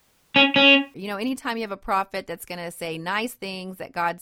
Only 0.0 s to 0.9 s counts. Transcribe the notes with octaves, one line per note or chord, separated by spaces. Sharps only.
C#4
C#4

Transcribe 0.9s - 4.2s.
You know, anytime you have a prophet that's going to say nice things that God